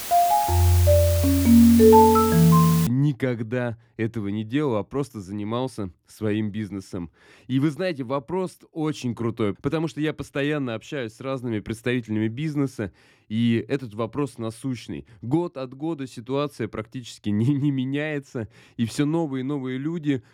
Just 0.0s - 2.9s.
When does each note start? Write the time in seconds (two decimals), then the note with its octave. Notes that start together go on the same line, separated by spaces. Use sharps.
0.11 F5
0.30 G#5
0.48 F2
0.87 D5
1.24 C#4
1.45 A#3
1.79 A4
1.93 A5
2.15 E6
2.32 E3
2.52 C6